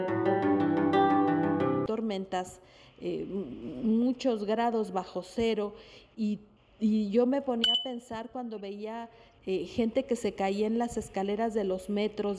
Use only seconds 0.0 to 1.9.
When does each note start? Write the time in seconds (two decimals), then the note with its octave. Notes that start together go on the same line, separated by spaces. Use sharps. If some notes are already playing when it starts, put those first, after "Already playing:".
Already playing: F#3
0.08 A2
0.25 G3
0.42 G2
0.60 E3
0.77 G2
0.93 G3 G4
1.10 G2
1.27 E3
1.43 G2
1.60 C3